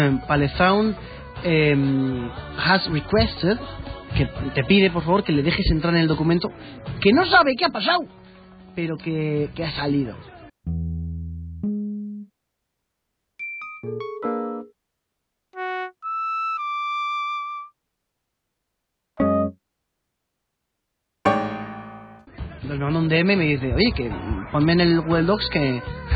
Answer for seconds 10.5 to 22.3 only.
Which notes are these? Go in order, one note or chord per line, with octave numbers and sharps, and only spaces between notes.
E2
G#3
D7
D#6
A#2 G#4 A4
C#6
A#3 D4 G#4 A#4 B4 E6
F#4
E6
D6
F#2 G#3 C#4 D#5
A1 G#2 C#5 D5 G5 C#6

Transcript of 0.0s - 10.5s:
Palezound em, has requested, que te pide por favor que le dejes entrar en el documento, que no sabe qué ha pasado, pero que, que ha salido.